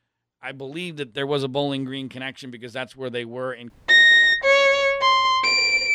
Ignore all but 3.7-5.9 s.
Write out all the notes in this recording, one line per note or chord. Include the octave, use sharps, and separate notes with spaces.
A#6
C#5
C6
D7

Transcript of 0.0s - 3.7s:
I believe that there was a Bowling Green connection because that's where they were in